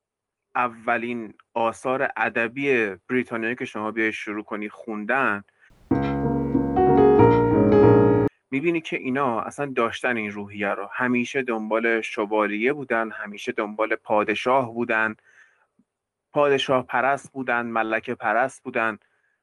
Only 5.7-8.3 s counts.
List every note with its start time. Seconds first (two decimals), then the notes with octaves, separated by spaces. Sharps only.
5.91 C#2
6.23 C#3 A#3
6.55 C#2
6.76 F#4
6.87 C#3 A#3
6.97 G#4
7.19 A#1 A#4
7.51 G#2 G#3 C#4
7.72 G#4
7.83 A#1 A#4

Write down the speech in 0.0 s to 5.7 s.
اولین آثار ادبی بریتانیایی که شما بیای شروع کنی خوندن